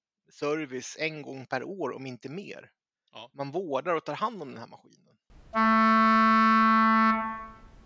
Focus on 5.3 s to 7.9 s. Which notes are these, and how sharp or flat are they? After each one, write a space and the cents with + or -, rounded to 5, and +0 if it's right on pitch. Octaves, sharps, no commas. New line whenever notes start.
A3 +15